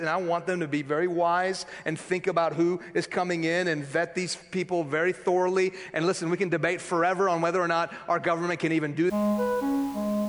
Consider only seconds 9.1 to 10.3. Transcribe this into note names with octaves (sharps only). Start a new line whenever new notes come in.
G#3
B4
C#4
G#3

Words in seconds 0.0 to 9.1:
And I want them to be very wise and think about who is coming in and vet these people very thoroughly. And listen, we can debate forever on whether or not our government can even do